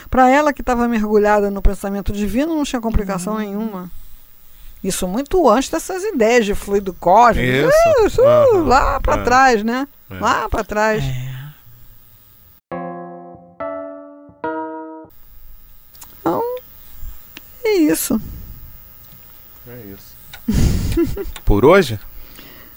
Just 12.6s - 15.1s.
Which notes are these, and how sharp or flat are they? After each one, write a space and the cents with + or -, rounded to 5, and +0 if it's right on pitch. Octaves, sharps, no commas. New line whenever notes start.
F3 +0 C4 -20 C#5 +0
D4 -30 E5 +0 A5 +0
D#4 +40 A#4 +30